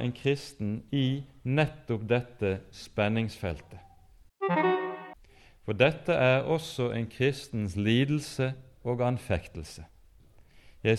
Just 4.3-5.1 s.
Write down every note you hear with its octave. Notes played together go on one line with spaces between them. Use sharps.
G4
F3
D#4
F#4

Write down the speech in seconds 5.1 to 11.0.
For dette er også en kristens lidelse og anfektelse. Jeg